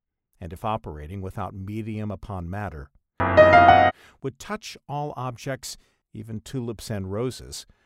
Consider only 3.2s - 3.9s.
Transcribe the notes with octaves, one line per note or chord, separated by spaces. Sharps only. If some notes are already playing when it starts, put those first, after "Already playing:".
Already playing: F#1 F2
D#5
F5
F#5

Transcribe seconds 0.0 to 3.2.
and if operating without medium upon matter,